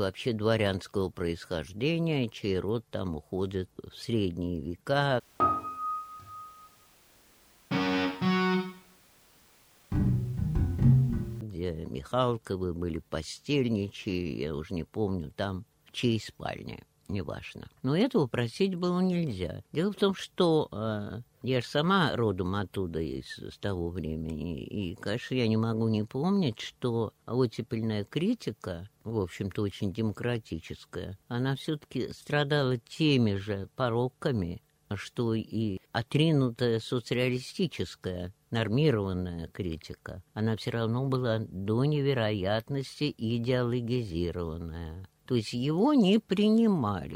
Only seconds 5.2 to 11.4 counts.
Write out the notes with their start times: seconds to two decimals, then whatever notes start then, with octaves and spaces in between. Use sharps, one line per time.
5.40 D#6
7.72 C#4 A#4
8.22 F#3
9.92 C#2 G2
10.04 A1 B2
10.37 D#3 G#3
10.55 F2 B3
10.79 C3 A#3
11.09 A#2 G#3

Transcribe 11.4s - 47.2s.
где Михалковы были постельничьи, я уже не помню, там в чьей спальне неважно. Но этого просить было нельзя. Дело в том, что э, я же сама родом оттуда, из, с того времени, и, конечно, я не могу не помнить, что оттепельная критика, в общем-то, очень демократическая, она все-таки страдала теми же пороками, что и отринутая социалистическая нормированная критика, она все равно была до невероятности идеологизированная. То есть его не принимали.